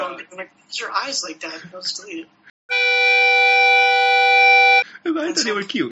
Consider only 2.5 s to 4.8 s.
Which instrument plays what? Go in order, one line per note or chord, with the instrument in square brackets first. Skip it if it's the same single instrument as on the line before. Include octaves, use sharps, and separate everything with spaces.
[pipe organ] B4 G5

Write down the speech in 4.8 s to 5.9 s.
I And thought they were cute.